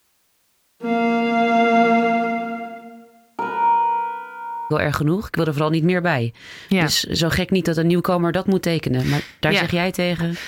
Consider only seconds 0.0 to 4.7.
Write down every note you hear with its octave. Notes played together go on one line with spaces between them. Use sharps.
A#3 F5
A#4 B4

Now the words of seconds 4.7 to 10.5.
wel erg genoeg. Ik wil er vooral niet meer bij. Ja. Dus zo gek niet dat een nieuwkomer dat moet tekenen. Maar daar ja. zeg jij tegen?